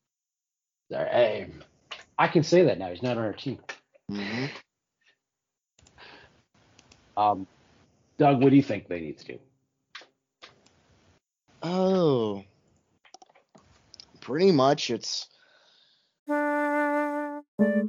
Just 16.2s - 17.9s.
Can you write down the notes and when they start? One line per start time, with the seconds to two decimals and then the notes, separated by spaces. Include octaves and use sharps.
16.28 D4
17.59 G#3 A3 D5